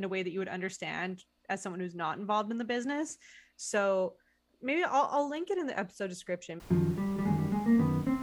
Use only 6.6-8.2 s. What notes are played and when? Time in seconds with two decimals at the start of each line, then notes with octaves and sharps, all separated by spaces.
6.70 F#2 D#3 F3
6.98 G3
7.19 G3
7.25 F#2 D#3 G#3
7.38 G3
7.52 G#3
7.66 A#3
7.79 F#2 D#3 B3
8.07 C4